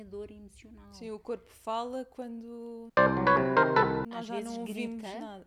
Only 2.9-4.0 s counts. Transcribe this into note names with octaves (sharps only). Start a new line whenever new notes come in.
C2 C5 D5
F#3
B4 C#5
C3
D#3 A#4 C5
C2 A4 B4